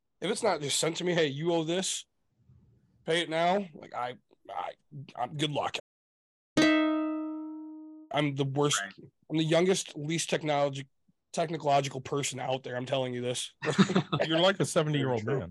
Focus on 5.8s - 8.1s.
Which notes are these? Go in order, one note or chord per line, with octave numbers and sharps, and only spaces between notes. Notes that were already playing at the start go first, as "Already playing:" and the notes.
D#4 E5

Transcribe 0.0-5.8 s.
if it's not just sent to me, hey, you owe this, pay it now. Like I I I'm good luck.